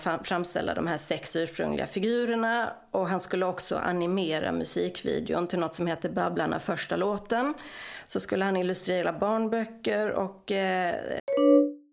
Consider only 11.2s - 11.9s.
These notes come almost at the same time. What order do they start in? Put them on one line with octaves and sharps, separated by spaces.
C#5 B4 D4